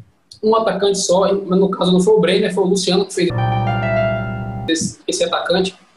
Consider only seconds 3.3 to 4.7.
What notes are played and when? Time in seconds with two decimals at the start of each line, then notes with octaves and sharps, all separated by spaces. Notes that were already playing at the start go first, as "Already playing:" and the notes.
Already playing: C2 A#2 F#3 B3 D4 D5
3.38 G5
3.52 G5
3.67 F5
3.82 E5
3.96 F5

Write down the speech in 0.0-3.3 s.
Um atacante só, mas no caso não foi o Brenner, foi o Luciano que fez